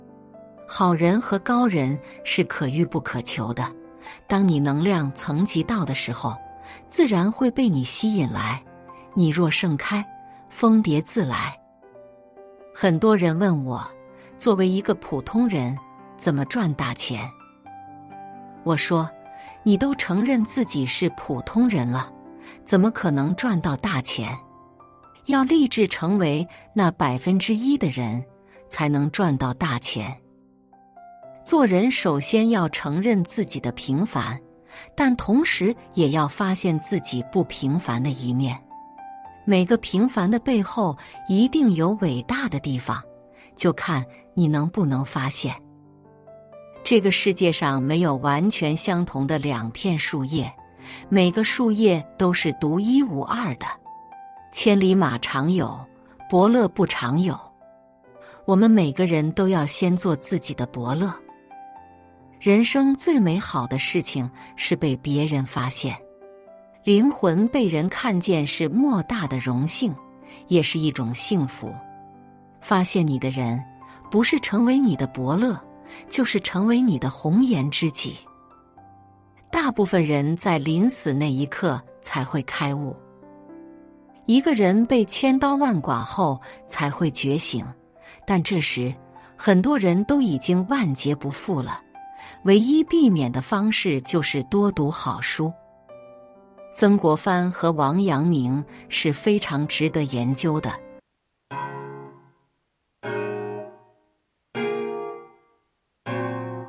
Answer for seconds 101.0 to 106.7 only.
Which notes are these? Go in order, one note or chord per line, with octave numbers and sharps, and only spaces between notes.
C#3 F3 G#3
A#2 G#3 D#4 F#4
D#3 A#3 F4 G#4
A#2 F#3 C4 F#4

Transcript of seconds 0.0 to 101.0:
好人和高人是可遇不可求的。当你能量层级到的时候，自然会被你吸引来。你若盛开，蜂蝶自来。很多人问我，作为一个普通人，怎么赚大钱？我说，你都承认自己是普通人了，怎么可能赚到大钱？要立志成为那百分之一的人，才能赚到大钱。做人首先要承认自己的平凡，但同时也要发现自己不平凡的一面。每个平凡的背后一定有伟大的地方，就看你能不能发现。这个世界上没有完全相同的两片树叶，每个树叶都是独一无二的。千里马常有，伯乐不常有。我们每个人都要先做自己的伯乐。人生最美好的事情是被别人发现。灵魂被人看见是莫大的荣幸，也是一种幸福。发现你的人，不是成为你的伯乐，就是成为你的红颜知己。大部分人在临死那一刻才会开悟。一个人被千刀万剐后才会觉醒，但这时很多人都已经万劫不复了。唯一避免的方式就是多读好书。曾国藩和王阳明是非常值得研究的，